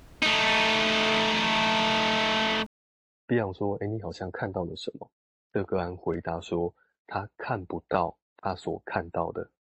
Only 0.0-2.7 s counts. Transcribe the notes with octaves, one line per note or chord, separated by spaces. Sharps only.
A3 D#4